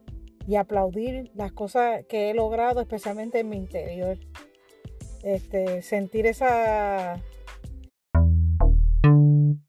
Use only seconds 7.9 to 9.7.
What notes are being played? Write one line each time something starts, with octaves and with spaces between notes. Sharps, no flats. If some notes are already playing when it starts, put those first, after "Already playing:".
E2
D#1
D3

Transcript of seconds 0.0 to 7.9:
y aplaudir las cosas que he logrado, especialmente en mi interior. Este, sentir esa